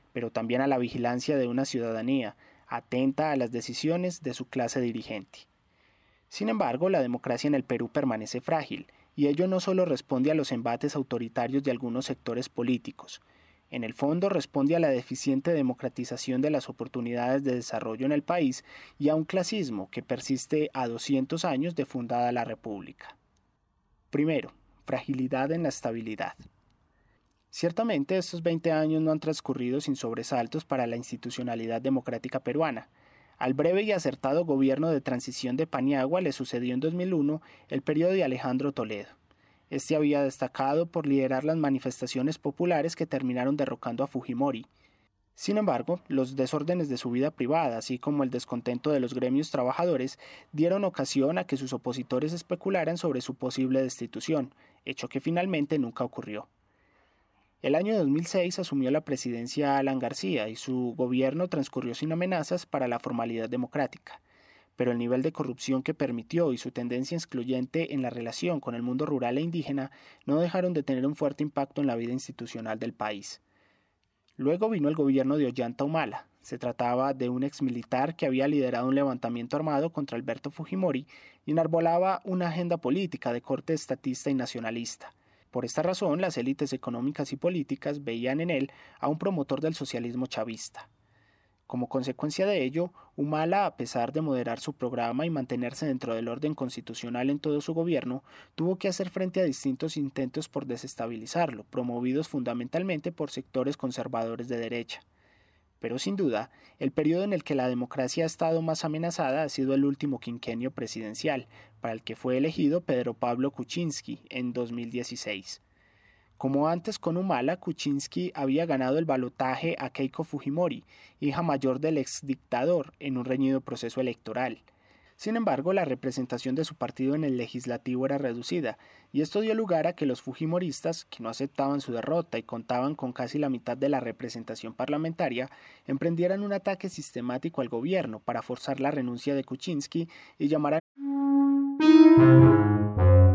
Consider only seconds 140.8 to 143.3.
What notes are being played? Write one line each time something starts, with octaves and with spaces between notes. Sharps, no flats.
C#4
D#4 E4
C3
G#2
F#2 C5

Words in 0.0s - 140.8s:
pero también a la vigilancia de una ciudadanía atenta a las decisiones de su clase dirigente. Sin embargo, la democracia en el Perú permanece frágil, y ello no solo responde a los embates autoritarios de algunos sectores políticos, en el fondo responde a la deficiente democratización de las oportunidades de desarrollo en el país y a un clasismo que persiste a 200 años de fundada la República. Primero, fragilidad en la estabilidad. Ciertamente estos 20 años no han transcurrido sin sobresaltos para la institucionalidad democrática peruana. Al breve y acertado gobierno de transición de Paniagua le sucedió en 2001 el periodo de Alejandro Toledo. Este había destacado por liderar las manifestaciones populares que terminaron derrocando a Fujimori. Sin embargo, los desórdenes de su vida privada, así como el descontento de los gremios trabajadores, dieron ocasión a que sus opositores especularan sobre su posible destitución, hecho que finalmente nunca ocurrió. El año 2006 asumió la presidencia Alan García y su gobierno transcurrió sin amenazas para la formalidad democrática pero el nivel de corrupción que permitió y su tendencia excluyente en la relación con el mundo rural e indígena no dejaron de tener un fuerte impacto en la vida institucional del país. Luego vino el gobierno de Ollanta Humala. Se trataba de un exmilitar que había liderado un levantamiento armado contra Alberto Fujimori y enarbolaba una agenda política de corte estatista y nacionalista. Por esta razón, las élites económicas y políticas veían en él a un promotor del socialismo chavista. Como consecuencia de ello, Humala, a pesar de moderar su programa y mantenerse dentro del orden constitucional en todo su gobierno, tuvo que hacer frente a distintos intentos por desestabilizarlo, promovidos fundamentalmente por sectores conservadores de derecha. Pero sin duda, el periodo en el que la democracia ha estado más amenazada ha sido el último quinquenio presidencial, para el que fue elegido Pedro Pablo Kuczynski en 2016. Como antes con Humala, Kuczynski había ganado el balotaje a Keiko Fujimori, hija mayor del exdictador, en un reñido proceso electoral. Sin embargo, la representación de su partido en el legislativo era reducida, y esto dio lugar a que los fujimoristas, que no aceptaban su derrota y contaban con casi la mitad de la representación parlamentaria, emprendieran un ataque sistemático al gobierno para forzar la renuncia de Kuczynski y llamar a